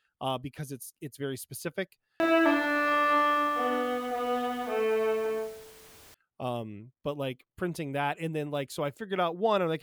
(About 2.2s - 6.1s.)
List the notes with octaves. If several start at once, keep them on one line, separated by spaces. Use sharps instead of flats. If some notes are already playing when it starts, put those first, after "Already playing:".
Already playing: E4
D4
B3
B3
A3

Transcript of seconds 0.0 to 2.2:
uh because it's it's very specific